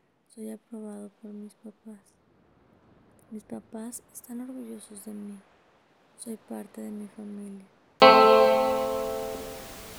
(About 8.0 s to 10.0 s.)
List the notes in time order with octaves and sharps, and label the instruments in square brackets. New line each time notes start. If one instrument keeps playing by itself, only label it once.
[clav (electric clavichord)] A3 C4 C5 E5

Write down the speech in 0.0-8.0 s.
Soy aprobado por mis papás. Mis papás están orgullosos de mí. Soy parte de mi familia.